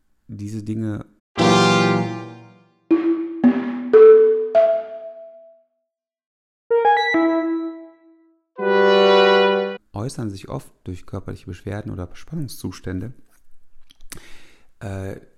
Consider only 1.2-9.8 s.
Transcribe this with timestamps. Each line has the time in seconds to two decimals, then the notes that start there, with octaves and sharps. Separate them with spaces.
1.37 A#2 E3 F#3 F4 G4
2.91 E4
3.44 B3
3.94 A4
4.55 E5
6.70 A#4
6.85 G#5
6.97 B6
7.14 E4
8.59 G3 F#4 B4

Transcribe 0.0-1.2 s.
diese Dinge